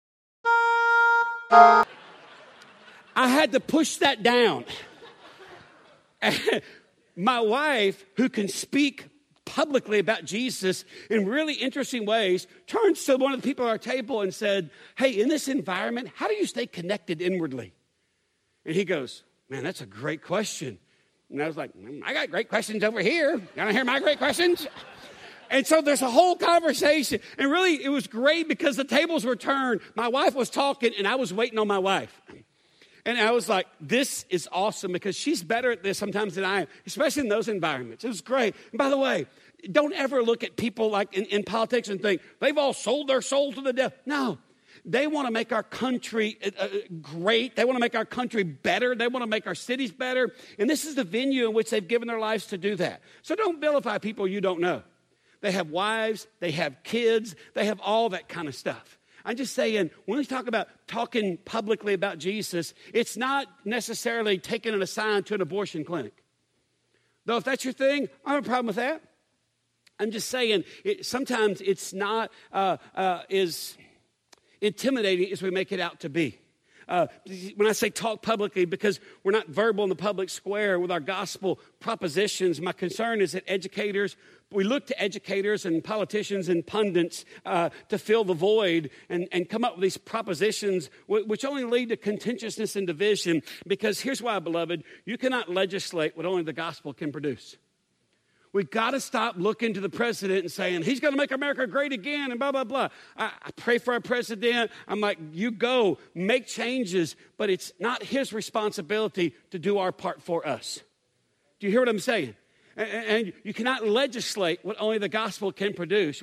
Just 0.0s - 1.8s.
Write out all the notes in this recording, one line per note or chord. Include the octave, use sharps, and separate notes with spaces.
A#4
A3 G#4 A#4 F5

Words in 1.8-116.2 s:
I had to push that down. my wife, who can speak publicly about Jesus in really interesting ways, turns to one of the people at our table and said, Hey, in this environment, how do you stay connected inwardly? And he goes, Man, that's a great question. And I was like, mm, I got great questions over here. You want to hear my great questions? And so there's a whole conversation. And really, it was great because the tables were turned. My wife was talking, and I was waiting on my wife. And I was like, this is awesome because she's better at this sometimes than I am, especially in those environments. It was great. And by the way, don't ever look at people like in, in politics and think they've all sold their soul to the devil. No. They want to make our country uh, uh great. They want to make our country better. They want to make our cities better. And this is the venue in which they've given their lives to do that. So don't vilify people you don't know. They have wives, they have kids, they have all that kind of stuff. I'm just saying, when we talk about talking publicly about Jesus, it's not necessarily taking an assign to an abortion clinic. Though, if that's your thing, I have a problem with that. I'm just saying, it, sometimes it's not uh, uh, as intimidating as we make it out to be. Uh, when I say talk publicly, because we're not verbal in the public square with our gospel propositions, my concern is that educators, we look to educators and politicians and pundits uh, to fill the void and, and come up with these propositions which only lead to contentiousness and division. Because here's why, beloved, you cannot legislate what only the gospel can produce. We've got to stop looking to the president and saying, he's going to make America great again and blah, blah, blah. I, I, pray for our president. I'm like, you go, make changes, but it's not his responsibility to do our part for us. Do you hear what I'm saying? And you cannot legislate what only the gospel can produce.